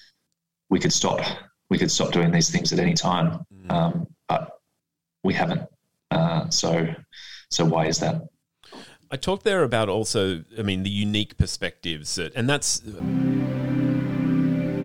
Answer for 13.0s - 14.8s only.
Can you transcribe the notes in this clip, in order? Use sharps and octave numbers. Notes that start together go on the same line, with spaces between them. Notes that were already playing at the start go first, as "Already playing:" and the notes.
Already playing: F2 C3 E3 G3 B3 C4
D4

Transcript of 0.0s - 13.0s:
we could stop we could stop doing these things at any time, mm. um, but we haven't. Uh, so, so why is that? I talked there about also, I mean, the unique perspectives, that, and that's.